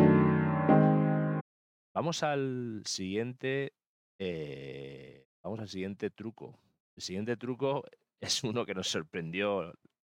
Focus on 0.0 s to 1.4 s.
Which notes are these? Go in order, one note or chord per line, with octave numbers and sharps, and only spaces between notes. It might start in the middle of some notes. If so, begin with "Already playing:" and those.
Already playing: F#2 D#3 F#3 A3 D4
D#3 G#3 C4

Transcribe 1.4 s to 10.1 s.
Vamos al siguiente eh, vamos al siguiente truco. El siguiente truco es uno que nos sorprendió